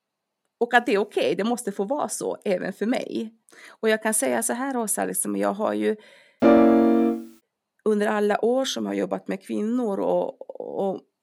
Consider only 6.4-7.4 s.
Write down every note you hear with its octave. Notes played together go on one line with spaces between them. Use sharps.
A#3 C#4 E4 D5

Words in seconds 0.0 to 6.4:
Och att det är okej, okay, det måste få vara så även för mig. Och jag kan säga så här Åsa, liksom, jag har ju